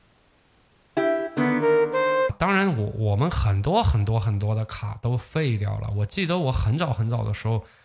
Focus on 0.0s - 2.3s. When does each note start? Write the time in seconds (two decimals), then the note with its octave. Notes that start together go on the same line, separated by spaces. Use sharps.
0.97 E4 G4
1.37 D3 D#3 B3
1.61 A#4
1.93 C5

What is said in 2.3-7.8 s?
当然，我我们很多很多很多的卡都废掉了。我记得我很早很早的时候